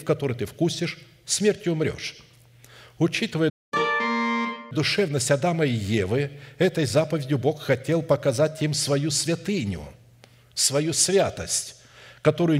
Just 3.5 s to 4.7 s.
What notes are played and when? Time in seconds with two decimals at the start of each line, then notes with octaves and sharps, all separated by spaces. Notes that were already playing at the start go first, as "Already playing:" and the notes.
3.73 A#4 D5 A5
4.00 A#3 C6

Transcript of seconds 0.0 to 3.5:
в который ты вкусишь, смертью умрешь». Учитывая